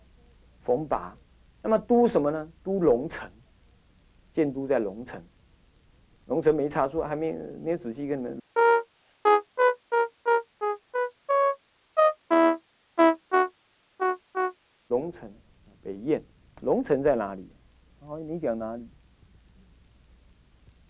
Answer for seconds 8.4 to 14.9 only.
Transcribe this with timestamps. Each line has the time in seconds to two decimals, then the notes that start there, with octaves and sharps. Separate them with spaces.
8.56 A#4
9.25 G#4
9.58 B4
9.92 A#4
10.26 A#4
10.61 G#4
10.94 B4
11.29 C#5
11.97 D#5
12.31 E4
12.98 E4
13.32 F#4
14.01 F#4
14.36 F#4